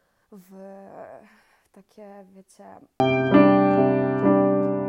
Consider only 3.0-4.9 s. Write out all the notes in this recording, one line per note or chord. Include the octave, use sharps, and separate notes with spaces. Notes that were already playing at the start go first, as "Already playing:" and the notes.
Already playing: C3 G5
G3 D4
C3
G3 D4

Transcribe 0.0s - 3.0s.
w takie, wiecie,